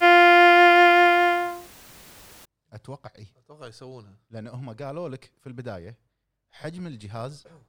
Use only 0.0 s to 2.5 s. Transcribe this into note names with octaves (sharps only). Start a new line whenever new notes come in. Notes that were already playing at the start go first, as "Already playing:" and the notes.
Already playing: F4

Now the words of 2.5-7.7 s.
أتوقع اي أتوقع يسوونها. لأن هم قالوا لك في البداية حجم الجهاز